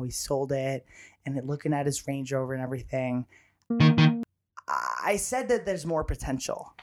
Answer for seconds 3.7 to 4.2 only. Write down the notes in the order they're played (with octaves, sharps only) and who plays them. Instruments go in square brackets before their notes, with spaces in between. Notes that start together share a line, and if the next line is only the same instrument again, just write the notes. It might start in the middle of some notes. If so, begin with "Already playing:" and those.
Already playing: [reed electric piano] A#3
[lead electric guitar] D#3
D#3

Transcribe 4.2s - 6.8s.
I said that there's more potential